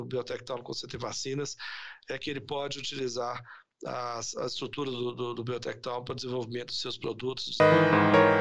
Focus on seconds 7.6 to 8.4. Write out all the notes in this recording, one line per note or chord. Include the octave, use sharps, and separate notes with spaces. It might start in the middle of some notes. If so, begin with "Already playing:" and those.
Already playing: G#2 D#3 B4 D#5
E3
G#2
E3 A#4 C#5